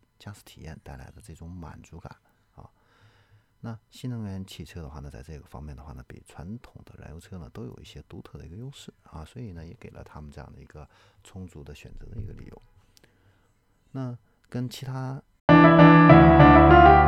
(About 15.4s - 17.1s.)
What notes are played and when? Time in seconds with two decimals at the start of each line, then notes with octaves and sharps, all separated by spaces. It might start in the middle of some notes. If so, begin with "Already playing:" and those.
15.49 E3 D4
15.64 E4
15.79 E3 D4
16.09 D2 E4
16.40 D2 D4
16.55 E4
16.69 D2 F4
16.86 G4